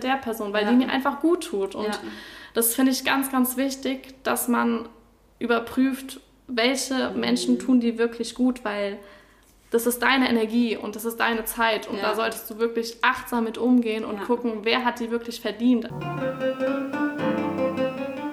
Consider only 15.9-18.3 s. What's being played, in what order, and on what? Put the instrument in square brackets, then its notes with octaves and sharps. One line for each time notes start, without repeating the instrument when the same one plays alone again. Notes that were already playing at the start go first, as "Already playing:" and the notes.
Already playing: [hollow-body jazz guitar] D#2 D3 F#3 B3
F4
C#4
C4
C4
C4
C#4
D4
G2 E3 A3 C4 D4
D4
C4
C4
C#4
D4